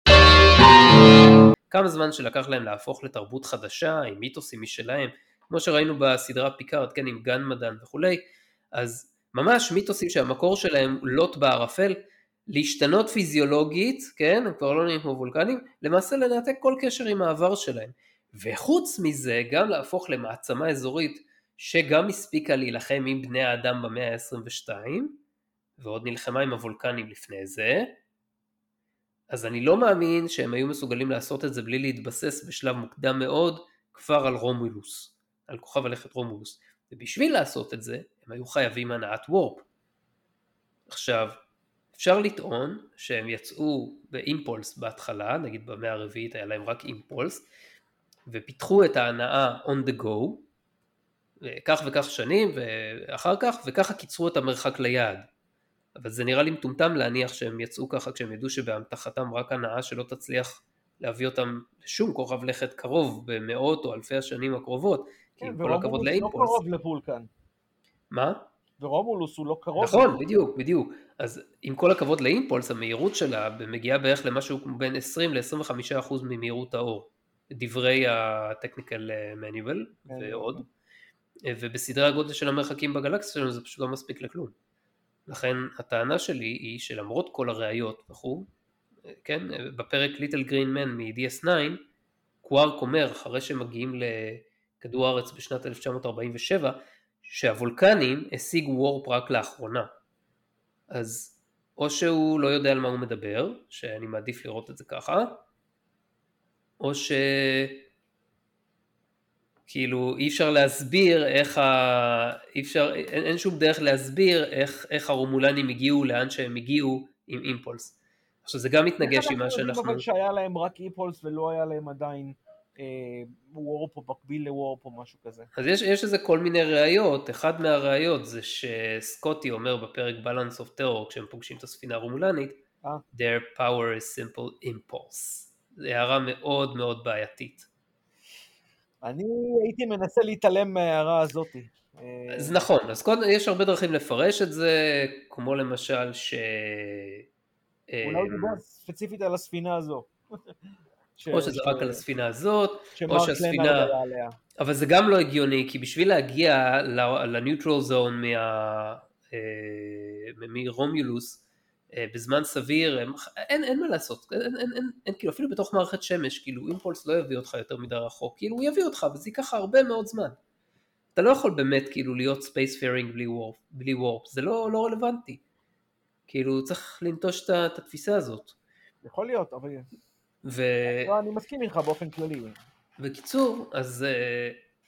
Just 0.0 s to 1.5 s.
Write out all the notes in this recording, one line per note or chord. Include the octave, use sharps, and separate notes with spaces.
D#2 F3 G4 D5 C#6
B2 G4 B4 G#5 A#5 C6
A2 D3